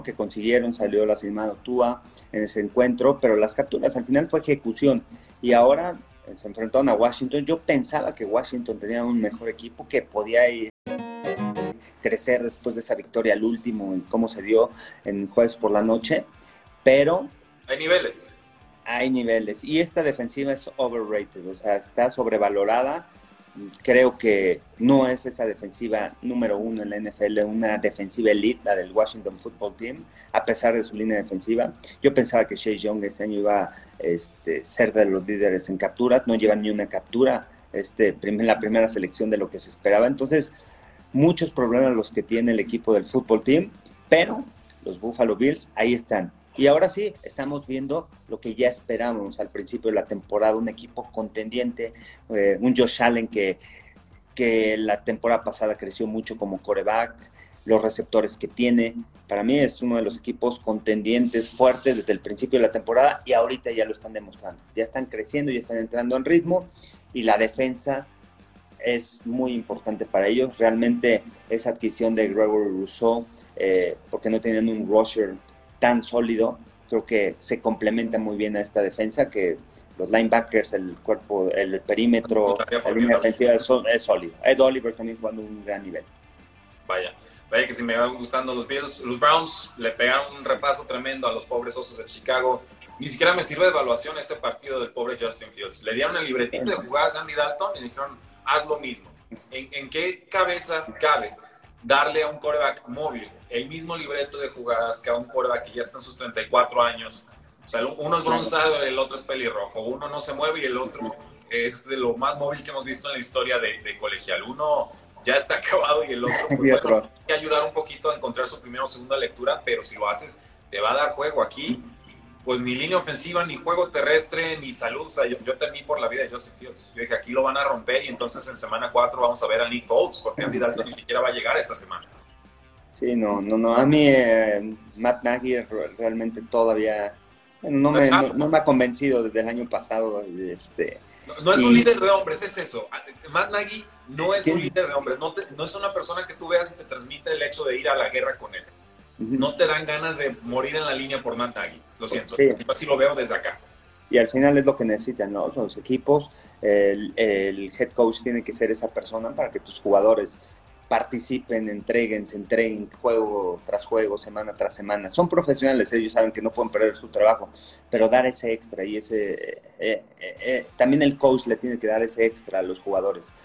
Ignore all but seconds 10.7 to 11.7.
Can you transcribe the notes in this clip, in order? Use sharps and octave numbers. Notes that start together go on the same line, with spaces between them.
B3 D#4 B4 C#5
A#3
F#3 G4 A#4 C#5 D#5 F5
B2 D3 G#3 D#4
D#2 D#3 F#3 G3 A#4 C#5